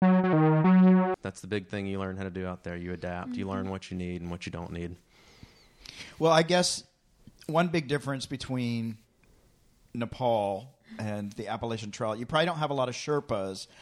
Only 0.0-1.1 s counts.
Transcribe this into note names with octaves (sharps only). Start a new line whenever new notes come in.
F#3
F#3
D#3
F#3